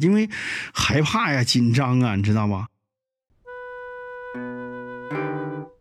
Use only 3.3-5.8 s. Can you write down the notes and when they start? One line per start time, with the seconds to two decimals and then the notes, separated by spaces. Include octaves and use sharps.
3.47 B4
4.34 B2
5.11 D3 D#3 G4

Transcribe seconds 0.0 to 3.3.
因为害怕呀，紧张啊，你知道吗？